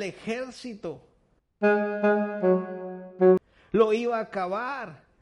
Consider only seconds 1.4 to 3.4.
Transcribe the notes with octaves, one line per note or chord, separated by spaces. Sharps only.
G#3
G#3
F#3
F#3